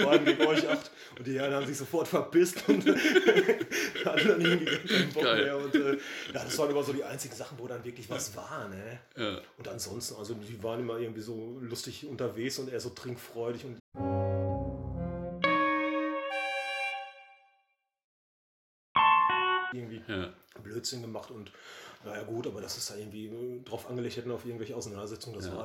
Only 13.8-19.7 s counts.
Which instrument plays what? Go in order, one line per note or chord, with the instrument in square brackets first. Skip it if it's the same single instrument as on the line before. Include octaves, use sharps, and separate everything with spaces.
[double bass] G2 C#4
C2 F#2
F3
[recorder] D#4 [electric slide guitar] C#5
[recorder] G5
[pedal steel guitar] A5 C6 C#6
F#4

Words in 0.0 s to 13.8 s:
beiden gegen euch acht. Und die Herren haben sich sofort verpisst und hatten dann irgendwie keinen Bock Geil. mehr. Und äh, ja, das waren immer so die einzigen Sachen, wo dann wirklich was war. Ne? Ja. Und ansonsten, also die waren immer irgendwie so lustig unterwegs und eher so trinkfreudig und